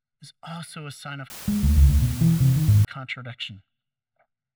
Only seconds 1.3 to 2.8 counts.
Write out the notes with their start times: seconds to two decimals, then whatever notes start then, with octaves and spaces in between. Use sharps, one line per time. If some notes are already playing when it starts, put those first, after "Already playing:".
1.48 G#3
1.63 D2
1.76 C#2
1.89 D2
2.02 B2
2.21 E3
2.40 C3
2.56 D#3
2.68 G#2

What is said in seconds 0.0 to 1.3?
is also a sign of